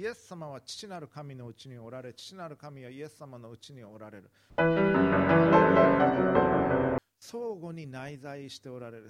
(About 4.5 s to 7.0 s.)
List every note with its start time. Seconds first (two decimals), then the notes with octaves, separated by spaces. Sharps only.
4.58 E3 B4
4.76 G3
4.94 F#2
5.12 F#1
5.29 E3 B4
5.47 G3
5.53 A4 C5
5.65 F#2
5.75 C5 E5
5.82 F#1
6.00 C3 D5 F#5
6.18 F#3
6.34 E2 A4 C5
6.52 F#1
6.70 C3 B4